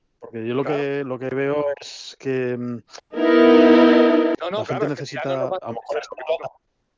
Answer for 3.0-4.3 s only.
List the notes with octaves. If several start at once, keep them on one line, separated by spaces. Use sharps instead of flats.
B3 D#4 E4 A#4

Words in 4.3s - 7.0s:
la gente necesita. a lo mejor